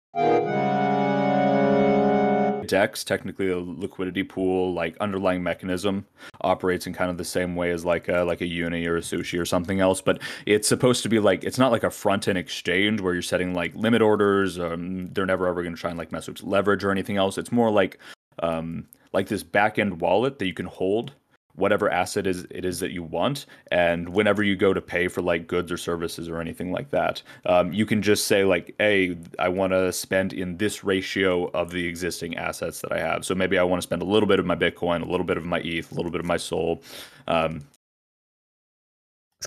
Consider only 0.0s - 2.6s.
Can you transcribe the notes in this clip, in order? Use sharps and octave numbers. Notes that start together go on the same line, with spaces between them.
A#2 D#3 B3 G#4 F5 G5
C#3 G3 G#3 F#5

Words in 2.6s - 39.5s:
DEX, technically a liquidity pool, like underlying mechanism operates in kind of the same way as like a, like a Uni or a Sushi or something else. But it's supposed to be like it's not like a front end exchange where you're setting like limit orders. Um, they're never ever going to try and like mess with leverage or anything else. It's more like um, like this back end wallet that you can hold whatever asset is it is that you want. And whenever you go to pay for like goods or services or anything like that um, you can just say like hey i want to spend in this ratio of the existing assets that i have. So maybe i want to spend a little bit of my bitcoin a little bit of my eth a little bit of my Sol um, it's